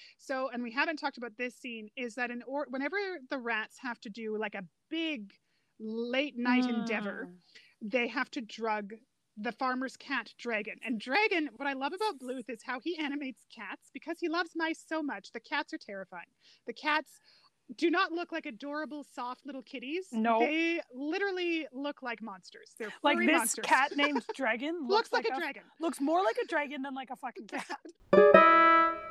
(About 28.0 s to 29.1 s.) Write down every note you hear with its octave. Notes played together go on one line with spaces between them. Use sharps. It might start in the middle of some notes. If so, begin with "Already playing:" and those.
G#4 D5
E4 D#5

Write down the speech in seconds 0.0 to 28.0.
So, and we haven't talked about this scene is that in or whenever the rats have to do like a big late night Mm. endeavor. They have to drug the farmer's cat, Dragon. And Dragon, what I love about Bluth is how he animates cats because he loves mice so much. The cats are terrifying. The cats do not look like adorable, soft little kitties. No. They literally look like monsters. They're Like this monsters. cat named Dragon looks, looks like, a dragon. Looks more like a dragon than like a fucking cat.